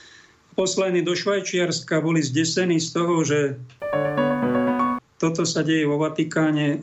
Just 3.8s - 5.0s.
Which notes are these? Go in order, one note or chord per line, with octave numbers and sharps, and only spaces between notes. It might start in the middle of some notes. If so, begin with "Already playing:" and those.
D5
D3 C#5
D5
B3 C#5
C#5
B2 B4
C#5
B3
C#6